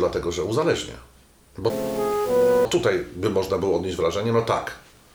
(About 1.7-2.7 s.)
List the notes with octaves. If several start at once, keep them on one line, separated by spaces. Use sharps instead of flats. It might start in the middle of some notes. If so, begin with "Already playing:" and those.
Already playing: C#3 F3 A3 C4
G#4
A#2 F#3 B3 B4